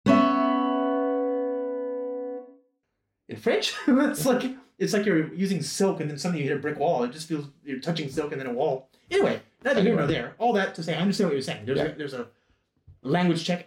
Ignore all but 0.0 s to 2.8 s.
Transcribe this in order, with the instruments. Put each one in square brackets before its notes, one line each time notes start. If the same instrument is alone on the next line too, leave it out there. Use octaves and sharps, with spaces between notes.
[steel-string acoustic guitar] B3 C#4 E5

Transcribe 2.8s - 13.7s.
in French, it's like it's like you're using silk and then suddenly you hit a brick wall. It just feels you're touching silk and then a wall. Anyway, neither here nor there. All that to say, I understand what you're saying. There's Yeah. a, there's a language check